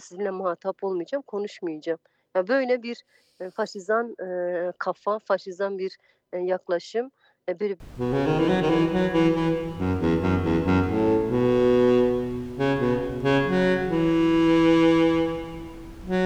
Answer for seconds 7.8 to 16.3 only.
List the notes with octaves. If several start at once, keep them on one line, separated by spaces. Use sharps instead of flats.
B2
C#3
D#3
E3
F#3
D#3
E3
F#3
E3
E3
F#2
E2
F#2
E2
F#2
A2
B2
C#3
B2
C#3
F#3
E3
F#3